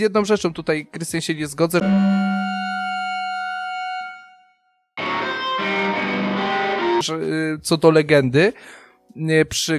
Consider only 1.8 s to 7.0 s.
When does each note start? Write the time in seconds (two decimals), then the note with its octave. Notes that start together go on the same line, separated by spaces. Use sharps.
1.81 G3 F#5 F6
4.99 A2 F#3
5.22 C5
5.59 G3 D#4
5.93 G2 B2
6.36 G#3 G4
6.79 F4 A#5